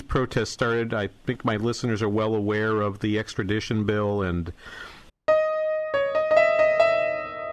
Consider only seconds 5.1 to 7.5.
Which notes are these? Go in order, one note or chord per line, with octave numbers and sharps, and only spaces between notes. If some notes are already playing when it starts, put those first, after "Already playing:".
D#5
C#5
D#5
D#5
E5
D#5
E5